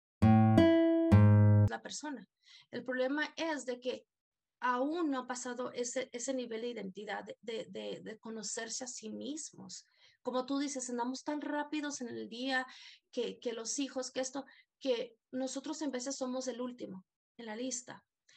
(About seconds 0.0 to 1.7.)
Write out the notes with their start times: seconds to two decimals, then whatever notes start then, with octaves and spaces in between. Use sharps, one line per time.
0.22 A2
0.58 E4
1.12 G#2